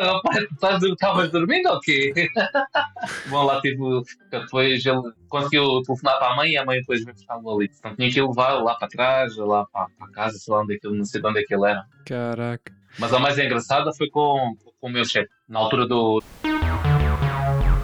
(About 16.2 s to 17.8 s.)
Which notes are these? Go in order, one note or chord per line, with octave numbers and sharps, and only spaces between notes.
D#4
E2
D3
D2
C#3
F1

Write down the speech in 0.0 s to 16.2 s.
rapaz. Estás- Estavas dormindo ou quê? Bom, lá tipo, depois ele conseguiu telefonar para a mãe e a mãe depois veio buscá-lo ali. Então tinha que levá-lo lá para trás, lá para, para casa, sei lá onde é que ele, não sei de onde é que ele era. Caraca. Mas a mais engraçada foi com, com o meu chefe, na altura do,